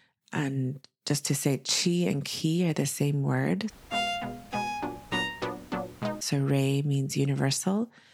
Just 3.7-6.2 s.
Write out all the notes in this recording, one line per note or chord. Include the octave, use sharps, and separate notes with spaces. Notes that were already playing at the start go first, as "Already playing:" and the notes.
B2 G#3 B3 F5
B2 G#3 B3
B2 G#3 B3 G#5
A#2 F#3 B3 D4
A#2 F#3 B3 D4 A#5
A#2 F#3 B3 D4
A#2 F#3 B3 D4
B2 G#3 D#4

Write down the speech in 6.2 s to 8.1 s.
So rei means universal